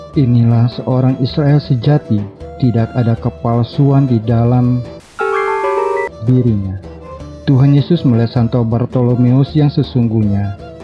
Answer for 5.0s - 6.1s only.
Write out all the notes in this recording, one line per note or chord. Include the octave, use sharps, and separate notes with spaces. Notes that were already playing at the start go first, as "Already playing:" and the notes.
G4 A4 G5 G#5 E6 F6
C#6 D6 G6 G#6 C7
A5
F#4 G4 C#5 B5 D6
G#4 A#4 A#5
C#5 B6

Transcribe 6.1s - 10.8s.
dirinya. Tuhan Yesus melihat Santo Bartolomeus yang sesungguhnya,